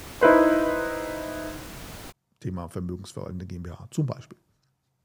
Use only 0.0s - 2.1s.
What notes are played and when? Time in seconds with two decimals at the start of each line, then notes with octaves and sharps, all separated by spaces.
0.21 D#4 E4 B4 C5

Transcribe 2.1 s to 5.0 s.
Thema Vermögensverwaltende GmbH zum Beispiel.